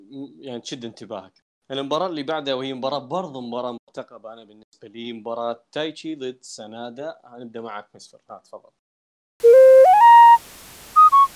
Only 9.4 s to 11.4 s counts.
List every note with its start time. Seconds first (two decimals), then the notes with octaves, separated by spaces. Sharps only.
9.44 A#4
9.53 C5
9.85 F#5
9.93 G#5
10.01 A#5
10.96 D#6
11.12 C#6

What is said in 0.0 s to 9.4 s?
يعني تشد انتباهك المباراة اللي بعدها وهي مباراة برضو مباراة مرتقبة أنا بالنسبة لي مباراة تايتشي ضد سنادا هنبدا معك مسفر ها تفضل